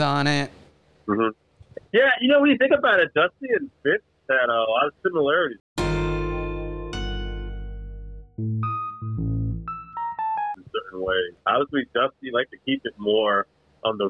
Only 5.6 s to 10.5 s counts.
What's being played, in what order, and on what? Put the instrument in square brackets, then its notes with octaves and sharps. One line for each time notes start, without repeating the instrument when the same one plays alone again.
[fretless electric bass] G1 [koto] D#3 [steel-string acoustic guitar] F4 A4 C5
[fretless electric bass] G1 [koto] F#5
[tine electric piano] A2
D#6
A2
A1
E6
A#5
A5
G#5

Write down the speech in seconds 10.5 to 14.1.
in certain ways. Obviously, Dusty liked to keep it more on the